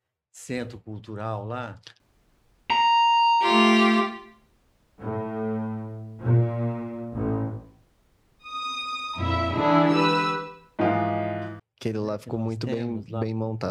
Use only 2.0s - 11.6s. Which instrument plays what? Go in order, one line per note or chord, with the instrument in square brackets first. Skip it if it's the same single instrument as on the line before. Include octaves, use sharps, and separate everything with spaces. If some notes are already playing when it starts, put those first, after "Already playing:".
[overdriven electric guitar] A#5
[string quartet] A3 F4 G4
[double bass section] A2
A#2
A1
[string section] D#6
F2 A#2 E4 E5
D3 E3 G#3 D4 E4 G#4
G4 B4 E6
[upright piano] G#2 E3 F3 G#3 F4